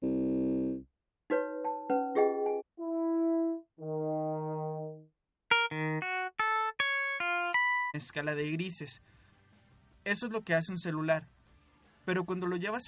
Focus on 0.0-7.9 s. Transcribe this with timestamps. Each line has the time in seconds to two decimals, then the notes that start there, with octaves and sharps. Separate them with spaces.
0.03 C2
1.30 D#4 F#4 B4 C#5
1.65 A5
1.90 C#4 B4
2.15 F4 G4 G#4 D#5 G5
2.46 G#5
2.79 E4
3.80 D#3
5.51 A#4
5.71 D#3
6.02 F#4
6.40 A4
6.80 C#5
7.20 F4
7.54 B5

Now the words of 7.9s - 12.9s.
escala de grises. Eso es lo que hace un celular. Pero cuando lo llevas